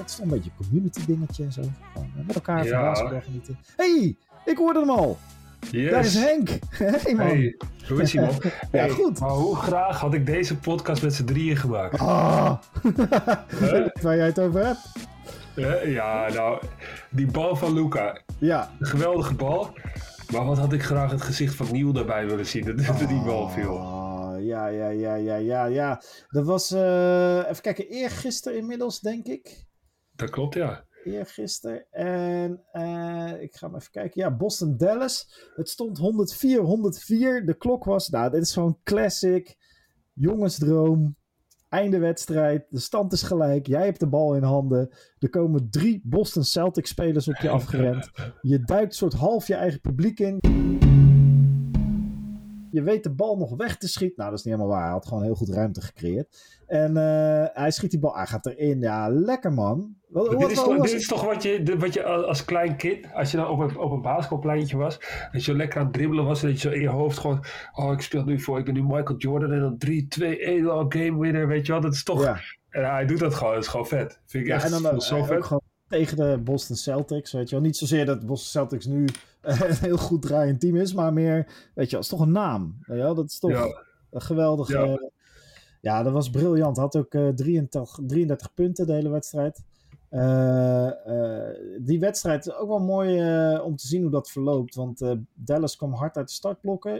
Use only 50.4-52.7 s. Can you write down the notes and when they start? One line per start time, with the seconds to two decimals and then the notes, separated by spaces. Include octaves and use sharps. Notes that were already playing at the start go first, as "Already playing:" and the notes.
50.44 C#4 D#4
50.82 C#3 A#3
51.74 G#3